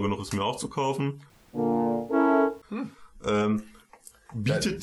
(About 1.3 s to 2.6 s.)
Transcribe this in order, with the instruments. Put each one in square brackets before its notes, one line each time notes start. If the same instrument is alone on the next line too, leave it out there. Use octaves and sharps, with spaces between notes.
[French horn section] A#2 D3 A#3
[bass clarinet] C#4 [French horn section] E4 A4 A#4